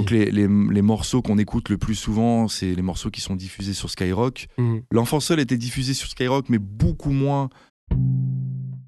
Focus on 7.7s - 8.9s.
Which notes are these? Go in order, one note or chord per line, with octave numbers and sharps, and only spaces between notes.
C3 F#3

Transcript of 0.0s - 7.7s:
Donc les, les, les morceaux qu'on écoute le plus souvent, c'est les morceaux qui sont diffusés sur Skyrock. Mhm. L'enfant seul était diffusé sur Skyrock, mais beaucoup moins.